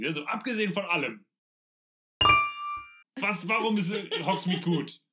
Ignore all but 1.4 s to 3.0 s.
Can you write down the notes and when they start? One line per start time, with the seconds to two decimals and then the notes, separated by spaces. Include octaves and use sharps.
2.21 F7
2.25 D6
2.29 D7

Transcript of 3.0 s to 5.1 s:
Was, warum ist äh, Hogsmeade gut?